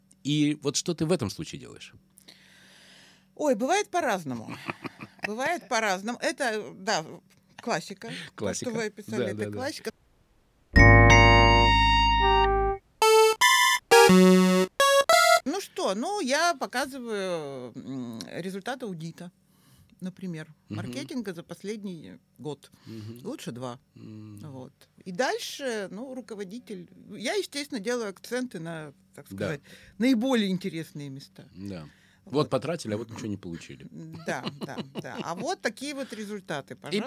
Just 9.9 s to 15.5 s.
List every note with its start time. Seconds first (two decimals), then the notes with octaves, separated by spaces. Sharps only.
10.76 G#1 A#2 C#4 A#6 C#7
11.10 A#5 C7 C#7
12.22 G4
13.02 A4
13.41 B5 C6 A6
13.91 G4 A#4 G#5
14.09 F#3
14.80 C#5
15.09 E5 F5